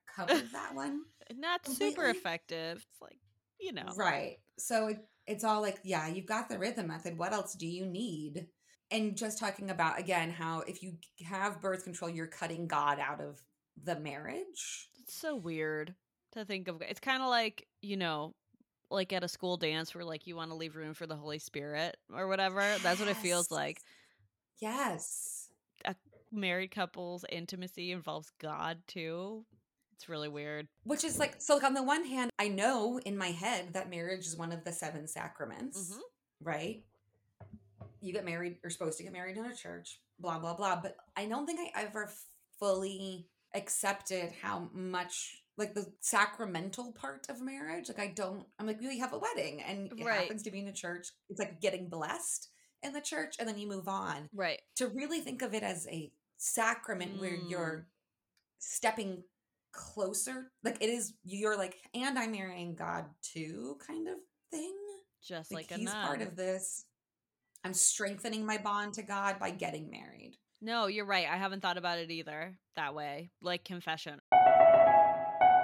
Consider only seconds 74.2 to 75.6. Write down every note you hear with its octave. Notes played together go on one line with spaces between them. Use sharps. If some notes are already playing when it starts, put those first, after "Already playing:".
F#5
E5
E5
E5
G#5
F#5